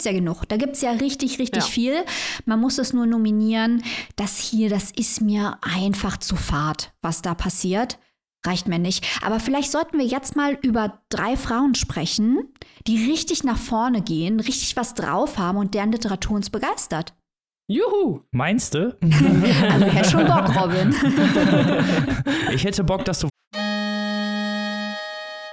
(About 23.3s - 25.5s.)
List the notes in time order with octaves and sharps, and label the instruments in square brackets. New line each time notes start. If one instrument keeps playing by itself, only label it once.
[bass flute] G#3 [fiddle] D#5 G#5